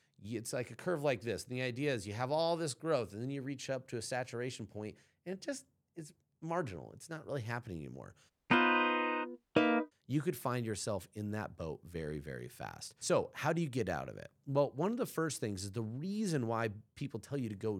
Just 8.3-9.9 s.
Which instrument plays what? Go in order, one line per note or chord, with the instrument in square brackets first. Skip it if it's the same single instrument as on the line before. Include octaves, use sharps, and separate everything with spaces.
[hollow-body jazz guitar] B3 F4 [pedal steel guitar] D#4 B4 C5
[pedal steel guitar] A#3 [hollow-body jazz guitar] D#4 B4 E5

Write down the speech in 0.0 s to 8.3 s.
it's like a curve like this. And the idea is you have all this growth and then you reach up to a saturation point and it just is marginal. It's not really happening anymore.